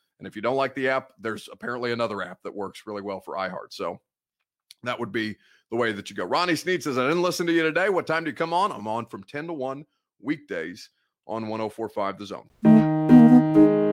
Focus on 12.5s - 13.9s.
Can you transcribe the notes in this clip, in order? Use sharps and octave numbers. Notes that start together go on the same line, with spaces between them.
D#3 A3
D#3 B3
A#3
B3
G#3 D#4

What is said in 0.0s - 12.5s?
And if you don't like the app, there's apparently another app that works really well for iHeart. So that would be the way that you go. Ronnie Sneed says, I didn't listen to you today. What time do you come on? I'm on from 10 to 1 weekdays on 1045 The Zone.